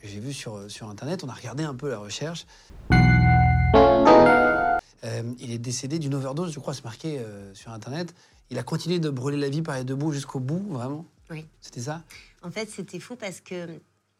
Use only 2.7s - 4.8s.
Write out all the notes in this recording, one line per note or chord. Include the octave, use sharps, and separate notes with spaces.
B1 E2 F#5 C7
A3 C#4 F4
B2 E3 B3 D#4 G#4 A4
F5 F#5